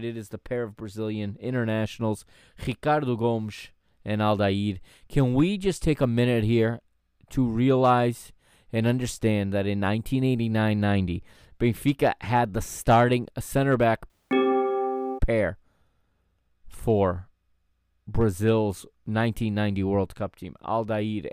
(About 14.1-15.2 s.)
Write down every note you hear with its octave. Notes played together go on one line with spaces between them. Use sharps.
C4 G4